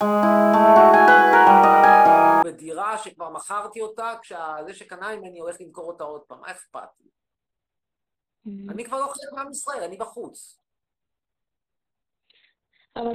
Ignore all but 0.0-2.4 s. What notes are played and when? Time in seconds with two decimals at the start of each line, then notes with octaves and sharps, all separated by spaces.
0.01 G#3
0.23 E4
0.53 A3
0.76 F#4
0.94 G#5
1.08 B4
1.33 A#4
1.46 G3
1.63 D#5
1.83 G#5
2.05 E3